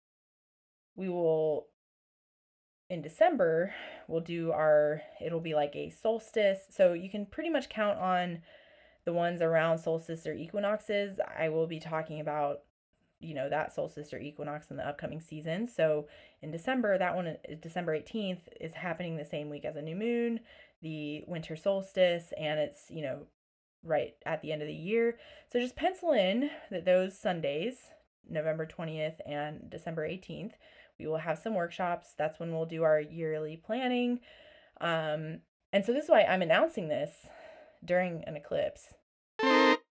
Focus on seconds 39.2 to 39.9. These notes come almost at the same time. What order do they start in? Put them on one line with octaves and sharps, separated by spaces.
A4 C4 C5 D#4 A#4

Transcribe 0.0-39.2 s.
we will in December, we'll do our, it'll be like a solstice. So you can pretty much count on the ones around solstice or equinoxes. I will be talking about, you know, that solstice or equinox in the upcoming season. So in December, that one, December 18th, is happening the same week as a new moon, the winter solstice, and it's, you know, right at the end of the year. So just pencil in that those Sundays, November 20th and December 18th, we will have some workshops. That's when we'll do our yearly planning. Um, and so this is why I'm announcing this during an eclipse,